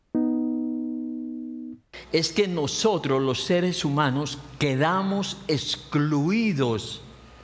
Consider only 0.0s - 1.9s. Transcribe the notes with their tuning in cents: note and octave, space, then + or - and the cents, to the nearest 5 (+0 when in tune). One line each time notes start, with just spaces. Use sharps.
B3 +0 D#4 +0